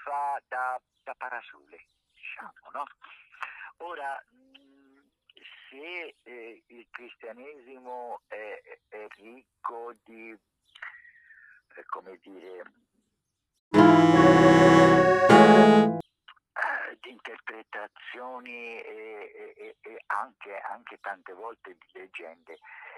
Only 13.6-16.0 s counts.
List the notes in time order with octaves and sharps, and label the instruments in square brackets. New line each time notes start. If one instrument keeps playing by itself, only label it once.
[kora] G#2 F4 [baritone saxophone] E3 [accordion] E4
[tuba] C2 [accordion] F#4 C#5
[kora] E3 F4 [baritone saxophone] G#3 [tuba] A3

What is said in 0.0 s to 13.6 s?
fa da, da parasole, diciamo, no? Ora, se eh, il cristianesimo è, è ricco di, eh, come dire,